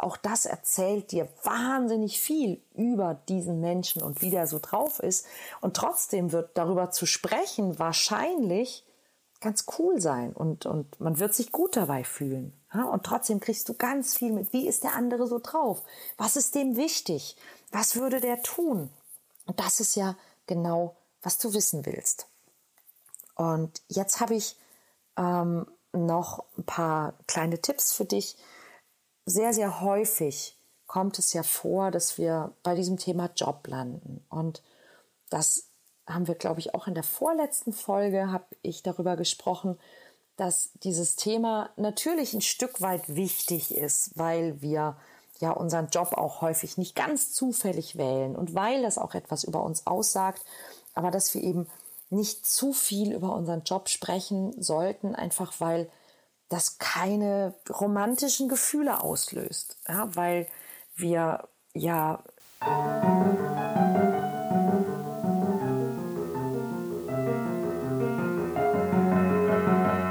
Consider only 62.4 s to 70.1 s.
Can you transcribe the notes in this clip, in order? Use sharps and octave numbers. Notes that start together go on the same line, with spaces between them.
A5
D3 A#5
A3
F#3 A#5
G2
D3
A3 G#5
F#3 G5
G2 F5
D3 F#5
A3
F#3
G2
D3
A3
F#3
G2
A5
C3 G#5
A#3
F3
E2
C3 A5
A#3
F3
E2
C3 E5
A#3
F3
E2
C3
A#3
F3
E2
C#3 F5
F#2
F#3
F#2
C#3
F#2
F#3
F#2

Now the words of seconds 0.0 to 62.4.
Auch das erzählt dir wahnsinnig viel über diesen Menschen und wie der so drauf ist. Und trotzdem wird darüber zu sprechen wahrscheinlich ganz cool sein und, und man wird sich gut dabei fühlen. Und trotzdem kriegst du ganz viel mit. Wie ist der andere so drauf? Was ist dem wichtig? Was würde der tun? Und das ist ja genau, was du wissen willst. Und jetzt habe ich ähm, noch ein paar kleine Tipps für dich. Sehr, sehr häufig kommt es ja vor, dass wir bei diesem Thema Job landen. Und das haben wir, glaube ich, auch in der vorletzten Folge habe ich darüber gesprochen, dass dieses Thema natürlich ein Stück weit wichtig ist, weil wir ja unseren Job auch häufig nicht ganz zufällig wählen und weil das auch etwas über uns aussagt, aber dass wir eben nicht zu viel über unseren Job sprechen sollten, einfach weil das keine romantischen Gefühle auslöst, ja, weil wir ja